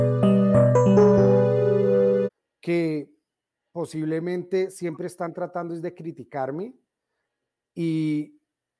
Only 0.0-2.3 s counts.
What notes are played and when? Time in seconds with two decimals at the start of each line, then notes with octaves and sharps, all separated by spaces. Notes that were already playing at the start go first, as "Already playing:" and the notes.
Already playing: B2 G3 G#4 B4 D5
0.23 G3 D#5
0.54 B2 D5
0.75 B4
0.86 G3
0.97 G#4
1.17 B2 G4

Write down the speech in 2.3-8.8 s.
que posiblemente siempre están tratando de criticarme y